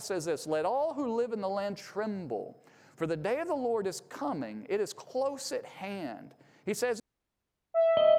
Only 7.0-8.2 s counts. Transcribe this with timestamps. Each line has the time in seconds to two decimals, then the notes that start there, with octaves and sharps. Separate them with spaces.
7.74 E5
7.97 D#5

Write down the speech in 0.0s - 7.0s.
says this Let all who live in the land tremble, for the day of the Lord is coming, it is close at hand. He says